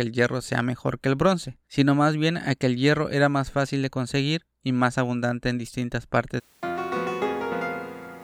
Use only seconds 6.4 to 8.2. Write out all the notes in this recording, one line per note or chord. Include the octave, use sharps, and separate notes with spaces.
F2 F4
F#4
F3 B3 F#4
F#4
F2 G#4
A#4
F3 B3
F5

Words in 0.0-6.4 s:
el hierro sea mejor que el bronce, sino más bien a que el hierro era más fácil de conseguir y más abundante en distintas partes